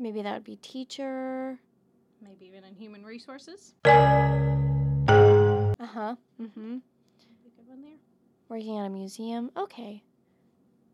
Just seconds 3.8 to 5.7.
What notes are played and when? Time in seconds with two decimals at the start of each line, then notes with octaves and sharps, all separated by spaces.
3.85 C#2 A#4 D5 G#5
5.08 G#2 G#4 G5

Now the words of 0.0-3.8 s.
Maybe that would be teacher. Maybe even in human resources.